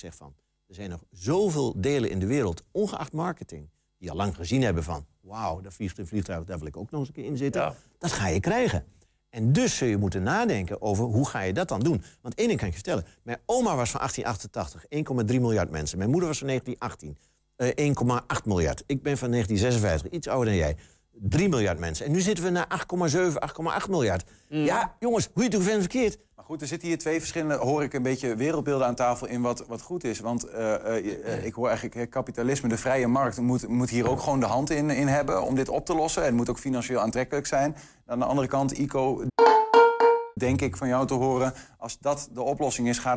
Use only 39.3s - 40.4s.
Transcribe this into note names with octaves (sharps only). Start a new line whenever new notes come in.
A#4
A4
A#4
A#4